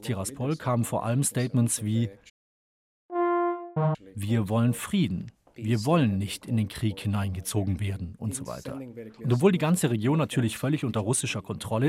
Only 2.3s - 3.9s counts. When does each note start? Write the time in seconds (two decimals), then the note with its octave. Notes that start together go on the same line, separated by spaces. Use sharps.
3.12 F4
3.76 D#3